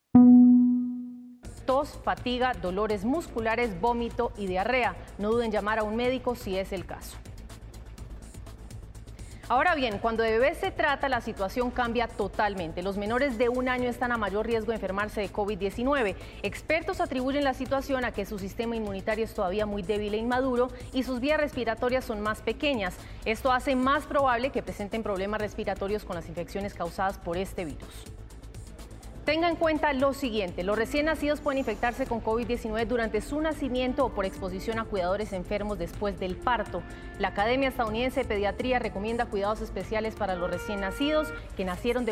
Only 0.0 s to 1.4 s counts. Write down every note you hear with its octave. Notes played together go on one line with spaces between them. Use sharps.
B3